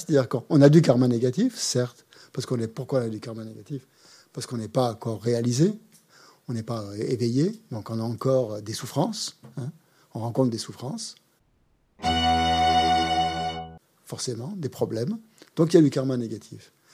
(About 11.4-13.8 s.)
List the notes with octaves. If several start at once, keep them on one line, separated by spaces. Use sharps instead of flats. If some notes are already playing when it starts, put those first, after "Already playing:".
E2 F#5